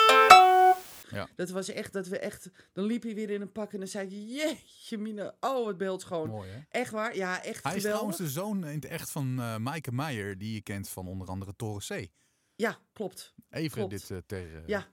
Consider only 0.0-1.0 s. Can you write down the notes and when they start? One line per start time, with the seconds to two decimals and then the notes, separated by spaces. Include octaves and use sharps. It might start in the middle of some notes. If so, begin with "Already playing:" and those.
Already playing: A4
0.09 C4
0.30 F#4 E6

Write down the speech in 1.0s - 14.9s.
Ja. Dat was echt, dat we echt... Dan liep hij weer in een pak en dan zei hij... Jeetje mina, oh het beeld schoon. Mooi, hè? Echt waar, ja, echt Hij is trouwens de zoon in het echt van eh Maaike Meijer, die je kent van onder andere Toren C. Ja, klopt. Even Klopt. dit eh, ter, eh, Ja.